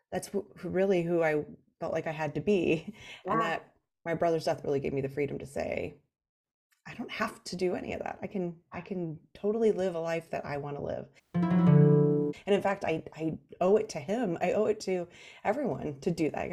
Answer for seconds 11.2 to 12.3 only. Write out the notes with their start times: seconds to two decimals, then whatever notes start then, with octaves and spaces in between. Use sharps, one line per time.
11.34 F3
11.42 E4
11.50 F#3
11.58 E4
11.66 D3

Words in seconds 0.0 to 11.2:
That's really who I felt like I had to be, yeah. and that my brother's death really gave me the freedom to say, I don't have to do any of that. I can I can totally live a life that I want to live.